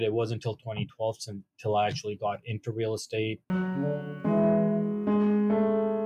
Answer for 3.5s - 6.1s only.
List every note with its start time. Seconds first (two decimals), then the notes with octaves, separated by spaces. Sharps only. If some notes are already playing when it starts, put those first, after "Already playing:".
Already playing: F#3
3.73 C#3
3.83 D3
4.24 E3 G#3
5.07 G#3
5.50 A3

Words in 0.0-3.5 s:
It wasn't until 2012 until I actually got into real estate.